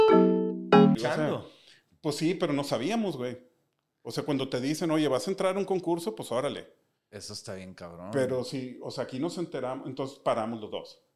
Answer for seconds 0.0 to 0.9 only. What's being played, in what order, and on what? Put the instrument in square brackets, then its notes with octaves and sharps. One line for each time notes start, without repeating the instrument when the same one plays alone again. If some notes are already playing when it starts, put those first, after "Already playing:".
Already playing: [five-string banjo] A4
[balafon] F#3 B3 E4 G4
[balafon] D#3 G3 A#3 C#4 [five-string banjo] G#4